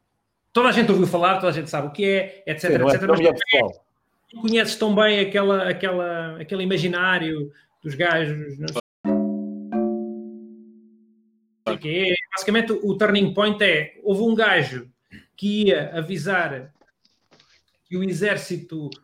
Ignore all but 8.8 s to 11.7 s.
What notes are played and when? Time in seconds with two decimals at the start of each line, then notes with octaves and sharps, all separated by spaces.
9.05 G#3 D4 F#4 C#5 E5
9.72 A3 F4 D5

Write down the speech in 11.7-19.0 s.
sei o quê. Basicamente, o turning point é: houve um gajo que ia avisar que o exército